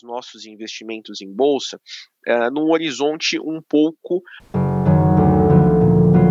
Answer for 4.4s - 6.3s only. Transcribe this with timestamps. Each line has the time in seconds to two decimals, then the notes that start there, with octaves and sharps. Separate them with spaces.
4.54 F#1
4.85 F#2 D#3 F#3
5.17 D2
5.50 D3 F3 B3
5.81 A#2
6.14 F#3 B3 F4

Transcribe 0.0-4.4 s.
nossos investimentos em bolsa uh, num horizonte um pouco